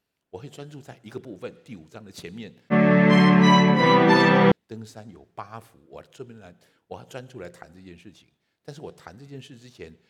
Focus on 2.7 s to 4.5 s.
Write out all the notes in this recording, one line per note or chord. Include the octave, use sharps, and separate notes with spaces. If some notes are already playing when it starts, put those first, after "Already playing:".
Already playing: D3 F#3 A3
C6
B5
C3 E3 G3 B3 B5
A5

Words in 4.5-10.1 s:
登山有八福。我这边来，我要专注来谈这件事情。但是我谈这件事之前，